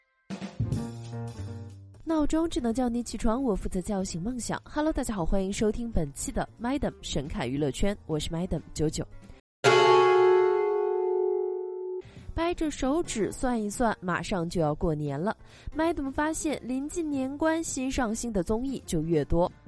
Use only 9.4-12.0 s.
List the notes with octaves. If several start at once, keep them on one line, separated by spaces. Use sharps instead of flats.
F#4 G#4 A4 F5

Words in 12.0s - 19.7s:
掰着手指算一算，马上就要过年了。Madam 发现，临近年关，新上新的综艺就越多。